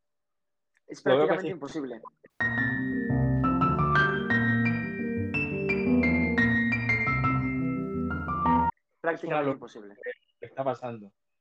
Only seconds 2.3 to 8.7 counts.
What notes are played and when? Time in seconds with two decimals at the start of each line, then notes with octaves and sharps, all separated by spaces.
2.41 A#2 A#6
2.57 C3 A6
2.75 G3
2.92 A#3
3.10 C2
3.27 C3
3.44 F3 E6
3.61 D2 E6
3.79 D2 D6
3.95 G3 G6
4.14 A#3
4.30 A#2 A#6
4.48 A#2
4.65 E3 D7
4.82 G3
4.99 A#3
5.16 G2
5.34 D3 E7
5.51 G3
5.69 A#3 D7
5.86 E2
6.03 F3 C7
6.20 A#3
6.38 A#2 A#6
6.55 A#2
6.72 A#2 D7
6.89 A3 C7
7.07 C2 E6
7.24 C2 E6
7.42 C3
7.59 E3
7.76 G3
7.93 E2
8.10 D3 F6
8.27 F3 D6
8.45 E2 A#5